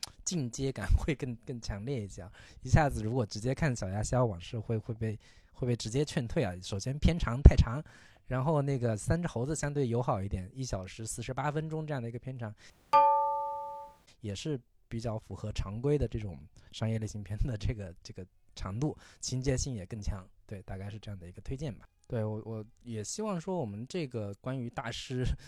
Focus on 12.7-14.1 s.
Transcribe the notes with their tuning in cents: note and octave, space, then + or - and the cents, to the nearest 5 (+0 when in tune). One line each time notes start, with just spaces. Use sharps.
C#5 +20 A5 +0 D6 +15